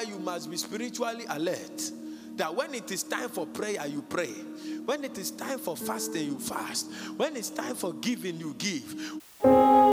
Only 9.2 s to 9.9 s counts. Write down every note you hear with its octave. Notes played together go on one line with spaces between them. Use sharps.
C4 G#4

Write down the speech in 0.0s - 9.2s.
you must be spiritually alert. That when it is time for prayer, you pray. When it is time for fasting, you fast. When it's time for giving, you give.